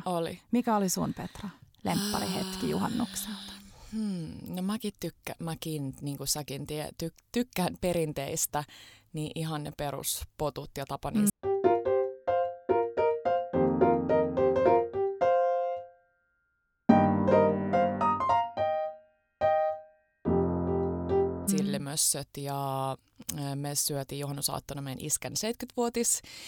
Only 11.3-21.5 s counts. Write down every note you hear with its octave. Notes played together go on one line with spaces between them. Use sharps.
G4
F4 A#4
G4 C5
C5 F5
F4 A#4
A#4 D#5
C5 F5
F2 D#3 A#3 G4 C5
F4 A#4
A#4 D#5
G4 C5
C5
F4 A#4
G4
C5 F5
G1 G2 D#3 G3 A#3 D#5 G5
C5
A#4 D#5
C5 F5
A#5 D#6
C6
F5 A#5
D#5 G5
D#5 G5
F1 F2 F3 G4
G4
G4